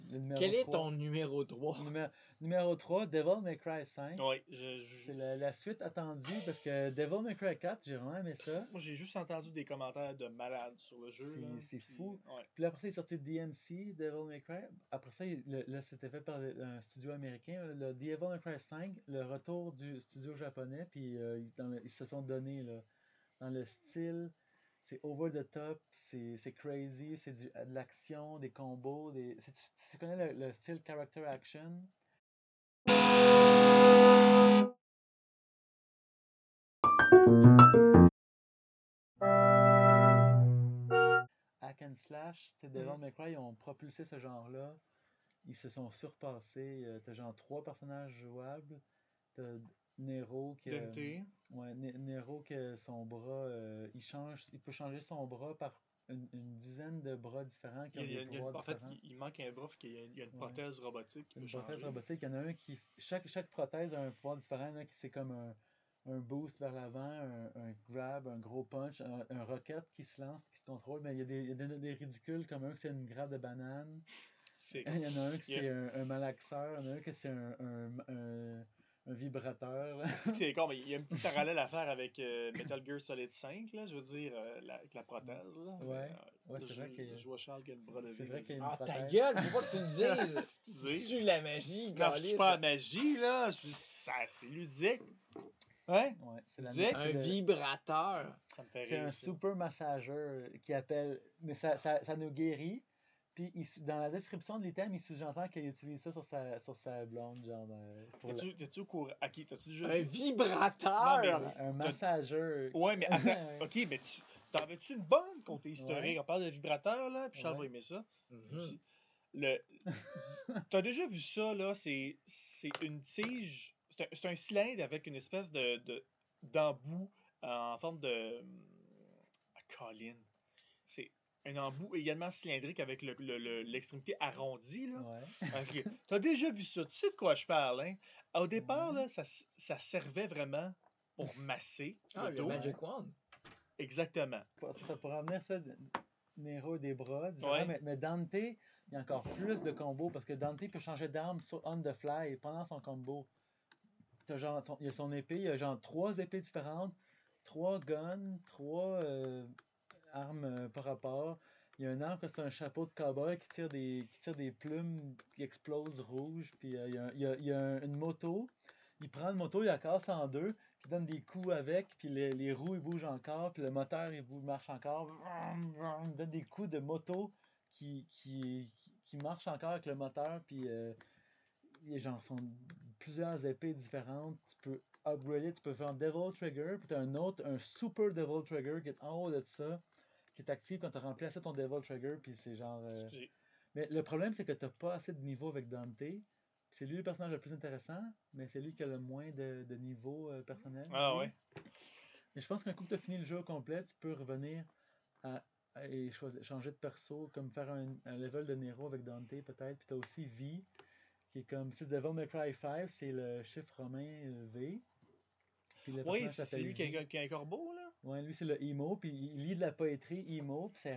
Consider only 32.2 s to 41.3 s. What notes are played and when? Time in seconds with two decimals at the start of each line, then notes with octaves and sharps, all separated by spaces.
32.88 G#3 B3 B4
36.84 D6
36.99 G6
37.12 F#4
37.26 A#2
37.44 B2
37.59 E6
37.74 A#3
37.94 F2
39.22 B2 G3 E5
40.90 F#4 A#4 F6